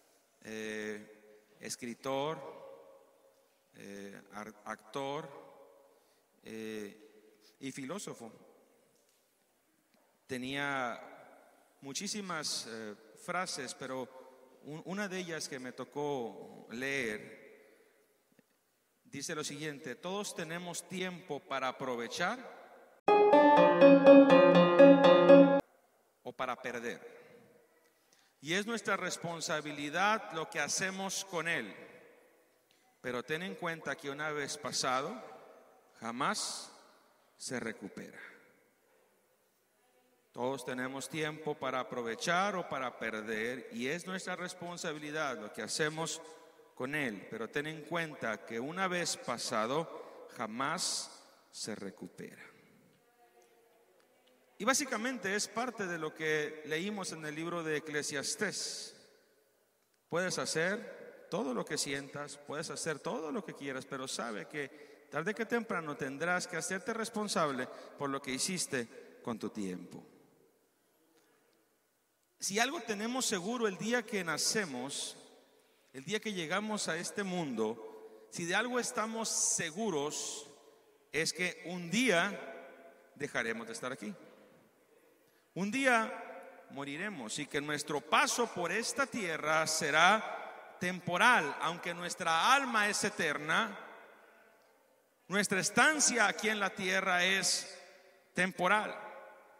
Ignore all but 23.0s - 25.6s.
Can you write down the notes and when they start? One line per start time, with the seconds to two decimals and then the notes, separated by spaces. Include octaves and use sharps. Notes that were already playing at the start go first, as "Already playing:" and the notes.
23.08 G#4
23.33 D4
23.57 F3
23.81 C#4
24.06 C#4
24.30 F3
24.55 F3
24.79 C#4
25.04 F3
25.29 C#4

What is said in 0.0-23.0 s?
eh, escritor, eh, actor eh, y filósofo. Tenía muchísimas frases, pero una de ellas que me tocó leer dice lo siguiente, todos tenemos tiempo para aprovechar